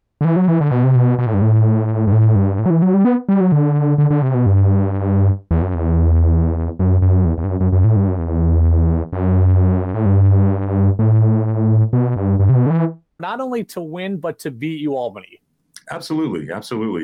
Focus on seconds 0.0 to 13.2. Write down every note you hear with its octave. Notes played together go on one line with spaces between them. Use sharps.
D3
E3
F#3
E3
D3
B2
C3
B2
B2
A2
G2
A2
G2
A2
G2
A2
F#3
E3
F#3
G3
B3
G3
F#3
D3
D3
D3
C3
B2
G2
E2
F#2
E2
F#2
F#2
E2
E2
G2
F#2
F#2
F#2
A2
G2
F#2
E2
F#2
A2
G2
A2
B2
G2
G2
C3
B2
D3
E3